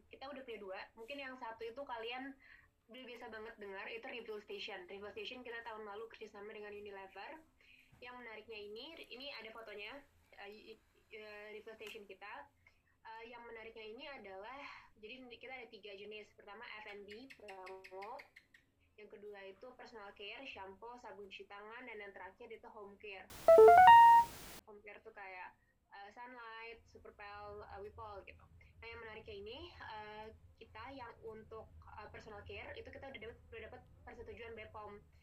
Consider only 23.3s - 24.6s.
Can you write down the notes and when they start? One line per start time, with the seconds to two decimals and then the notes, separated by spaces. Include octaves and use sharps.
23.48 E5
23.58 A4
23.68 F5
23.78 F#5
23.87 A#5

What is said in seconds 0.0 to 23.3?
Kita udah punya dua, mungkin yang satu itu kalian udah biasa banget dengar, itu Refill Station. Refill Station kita tahun lalu kerjasama dengan Unilever. Yang menariknya ini, ini ada fotonya, uh, uh, Station kita. Uh, yang menariknya ini adalah, jadi kita ada tiga jenis. Pertama F&B, promo, yang kedua itu personal care, shampoo, sabun cuci tangan, dan yang terakhir itu home care.